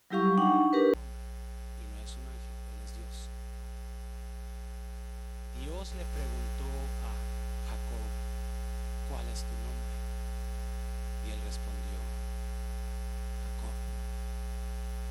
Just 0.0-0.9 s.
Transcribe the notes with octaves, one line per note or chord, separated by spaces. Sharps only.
F#3 G3 E4 G4 F5 C#6
D4 D#4 F#5 G5 C#6
D4 G4 A#4 B4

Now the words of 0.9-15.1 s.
hombre y no es un ángel, él es Dios. Dios le preguntó a ¿cuál es tu nombre? Y él respondió, Jacob.